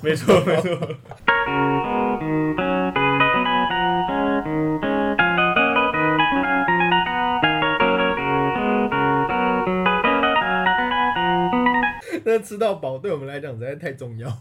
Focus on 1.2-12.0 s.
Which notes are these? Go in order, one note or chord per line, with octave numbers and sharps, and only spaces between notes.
A#4 C#5
C#3 F#4 A#4
G#3 B3
D#3
F#3 C#4
C#3 G#4 B4
B4 D#5
F#3 B3
G#5 B5
F3 F#5 A#5
G#3 C#4
D#3
G#3 C#4
F3 F5 G#5
D#5 F#5
A#3 C#4 D#5 F#5
B4 D#5
D#3 B4 D#5
G#5 B5
F#3 C#4
F5 G#5
F3 A#5
G#5
F#5 A#5
B3 F#5 A#5
D#3 F5 G#5
A#4 C#5
F#3 A#3 C#4 A#4 C#5
A#4 C#5
C#3 F#4 A#4
G#3 B3
C#3 F#4 A#4
F#3 B3 F#4 A#4
F#3
G#4 B4
A#3 C#4 B4 D#5
D#5 F#5
A#5
F#3 F5 G#5
F#5 A#5
B3
G#5 B5
F3 F#5 A#5
B3
B5
A#5
G#5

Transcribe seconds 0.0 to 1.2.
没错没错，